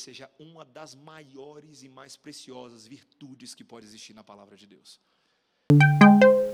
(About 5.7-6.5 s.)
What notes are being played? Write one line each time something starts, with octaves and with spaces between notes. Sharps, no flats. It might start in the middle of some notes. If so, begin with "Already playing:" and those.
Already playing: D3
G5
G#3 G5
C5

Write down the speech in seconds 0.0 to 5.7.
seja uma das maiores e mais preciosas virtudes que pode existir na palavra de Deus.